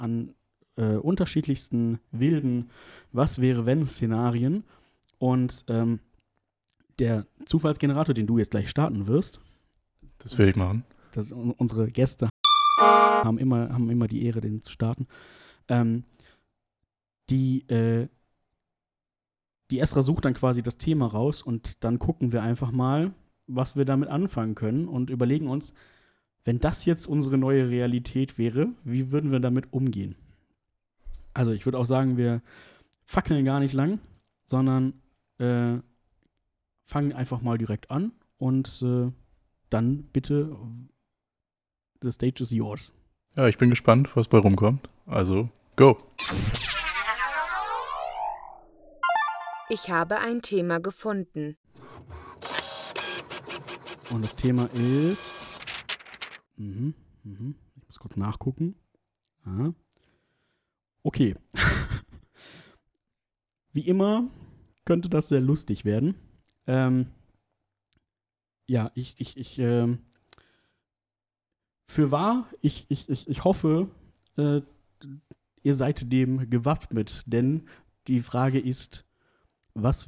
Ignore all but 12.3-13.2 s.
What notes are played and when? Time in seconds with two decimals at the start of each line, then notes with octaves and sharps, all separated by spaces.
12.45 D6
12.78 G#3 A#3